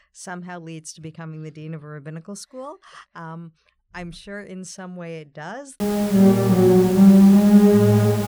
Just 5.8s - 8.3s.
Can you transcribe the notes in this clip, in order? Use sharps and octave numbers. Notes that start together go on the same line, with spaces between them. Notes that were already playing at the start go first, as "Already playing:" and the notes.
Already playing: G#3
A#2 G3
F#3
G3
G#3
A2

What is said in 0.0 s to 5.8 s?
somehow leads to becoming the dean of a rabbinical school. Um, I'm sure in some way it does.